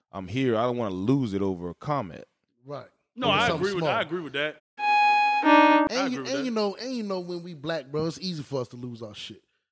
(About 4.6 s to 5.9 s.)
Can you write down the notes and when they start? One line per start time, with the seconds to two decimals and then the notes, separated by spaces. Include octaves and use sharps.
4.81 G#5
5.43 D4 D#4